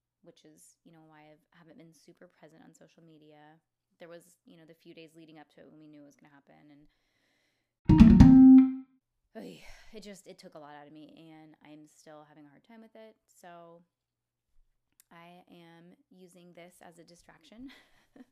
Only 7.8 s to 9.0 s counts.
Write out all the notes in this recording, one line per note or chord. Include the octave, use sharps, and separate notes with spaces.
D#4
A3
F#3
C4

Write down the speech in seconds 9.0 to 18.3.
it just it took a lot out of me and i'm still having a hard time with it. So i am using this as a distraction.